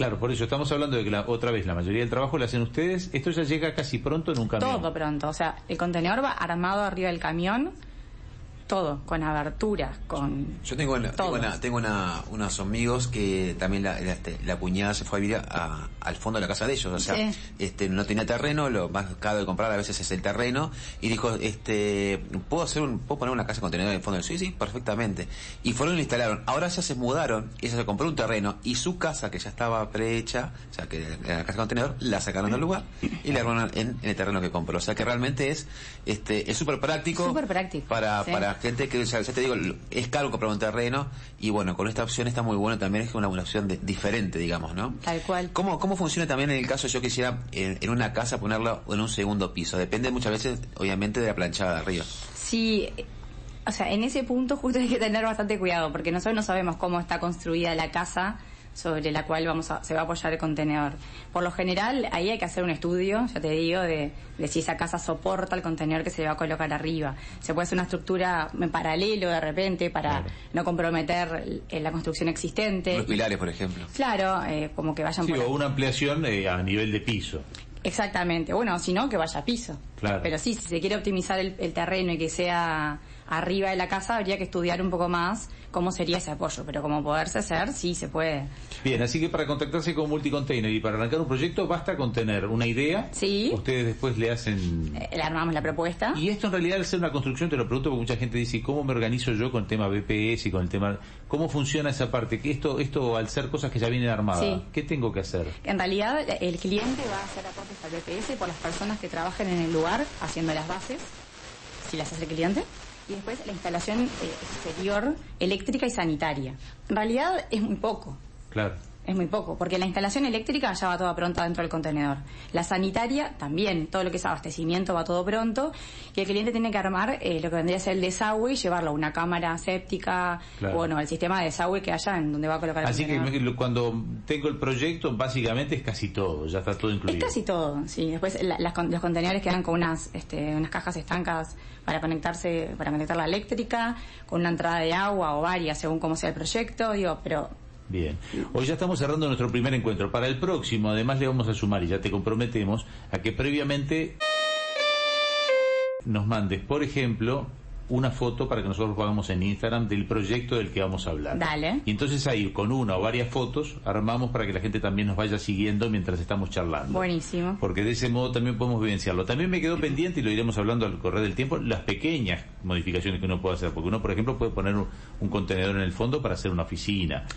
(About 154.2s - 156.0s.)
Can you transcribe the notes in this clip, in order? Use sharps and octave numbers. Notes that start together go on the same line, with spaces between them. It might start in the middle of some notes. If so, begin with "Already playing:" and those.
Already playing: D#5
D5
C5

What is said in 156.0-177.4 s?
nos mandes, por ejemplo, una foto para que nosotros pongamos en Instagram del proyecto del que vamos a hablar. Dale. Y entonces ahí, con una o varias fotos, armamos para que la gente también nos vaya siguiendo mientras estamos charlando. buenísimo. Porque de ese modo también podemos vivenciarlo. También me quedó pendiente, y lo iremos hablando al correr del tiempo, las pequeñas modificaciones que uno puede hacer. Porque uno, por ejemplo, puede poner un, un contenedor en el fondo para hacer una oficina.